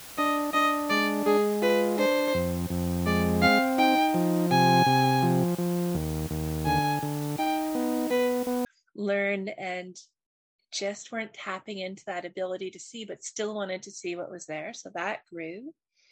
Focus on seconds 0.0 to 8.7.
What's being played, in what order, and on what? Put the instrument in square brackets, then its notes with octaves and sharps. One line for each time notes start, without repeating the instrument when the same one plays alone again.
[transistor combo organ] D4 [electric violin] D#5
[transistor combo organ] D4 [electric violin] D#5
[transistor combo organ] G#3 [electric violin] D5
[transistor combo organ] G#3 [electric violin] G#4
[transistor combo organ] F4 [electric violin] B4
[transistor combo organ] D4 [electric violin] C5
[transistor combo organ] F2
F2
[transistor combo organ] G#3 [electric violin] D5
[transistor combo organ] C4 [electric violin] F5
[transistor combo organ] D#4 [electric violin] G5
[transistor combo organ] F3
[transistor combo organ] C3 [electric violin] G#5
[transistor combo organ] C3
F3
F3
D#2
D#2
[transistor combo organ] D3 [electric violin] G#5
[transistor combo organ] D3
[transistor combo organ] D#4 [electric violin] G5
[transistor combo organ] B3
[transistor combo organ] B3 [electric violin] B4
[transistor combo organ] B3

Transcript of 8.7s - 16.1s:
learn and just weren't tapping into that ability to see, but still wanted to see what was there. So that grew.